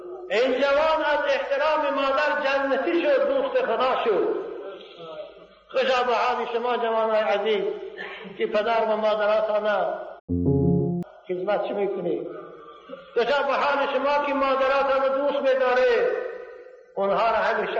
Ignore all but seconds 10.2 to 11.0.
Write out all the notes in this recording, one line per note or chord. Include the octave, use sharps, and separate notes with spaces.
F2
C#3
F3
F3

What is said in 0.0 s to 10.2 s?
این جوان از احترام مادر جنتی شد دوست خدا شد. خوشا به حال شما جوان عزیز که پدر و مادراتان